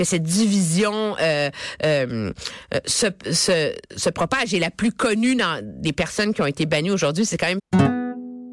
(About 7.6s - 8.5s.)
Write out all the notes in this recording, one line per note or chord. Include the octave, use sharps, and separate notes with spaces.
F#3
C#3
B3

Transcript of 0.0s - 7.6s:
cette division euh, euh, se, se, se propage. Et la plus connue dans des personnes qui ont été bannies aujourd'hui, c'est quand même